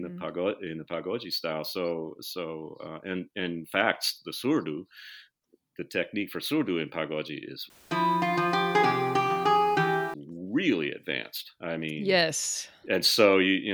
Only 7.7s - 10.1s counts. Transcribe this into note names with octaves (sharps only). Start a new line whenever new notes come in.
F3 E4
F4
F3
G4
G#4
C3 G4
G4
F2
G#4
E3 G4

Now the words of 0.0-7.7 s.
the Mhm. in the pagode style. So so uh, and, and in fact, the surdo, the technique for surdo in pagode is